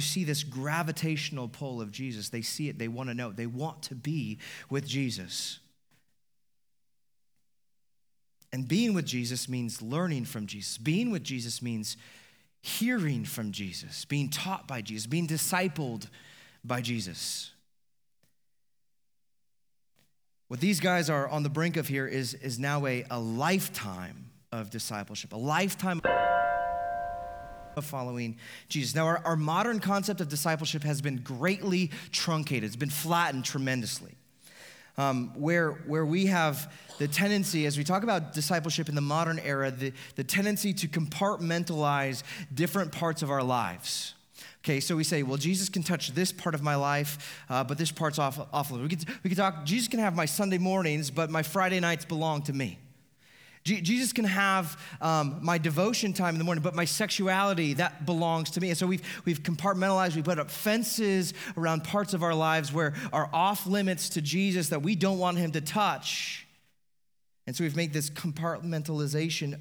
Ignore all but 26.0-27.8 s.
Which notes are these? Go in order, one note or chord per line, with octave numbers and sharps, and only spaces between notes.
C5 D5 F5 B5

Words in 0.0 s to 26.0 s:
see this gravitational pull of Jesus. They see it, they want to know, they want to be with Jesus. And being with Jesus means learning from Jesus. Being with Jesus means hearing from Jesus, being taught by Jesus, being discipled by Jesus. What these guys are on the brink of here is, is now a, a lifetime of discipleship, a lifetime